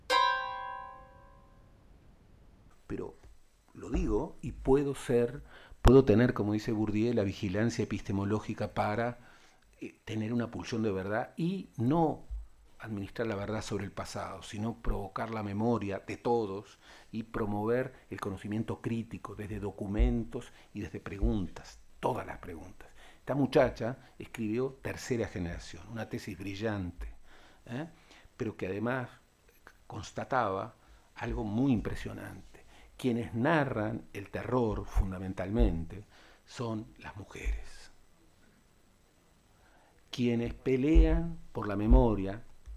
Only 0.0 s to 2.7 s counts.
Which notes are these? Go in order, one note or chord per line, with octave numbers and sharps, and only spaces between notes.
C5 C#5 G5 B5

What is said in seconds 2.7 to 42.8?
pero lo digo y puedo ser, puedo tener, como dice Bourdieu, la vigilancia epistemológica para eh, tener una pulsión de verdad y no administrar la verdad sobre el pasado, sino provocar la memoria de todos y promover el conocimiento crítico desde documentos y desde preguntas, todas las preguntas. Esta muchacha escribió Tercera Generación, una tesis brillante, ¿eh? pero que además constataba algo muy impresionante. Quienes narran el terror fundamentalmente son las mujeres. Quienes pelean por la memoria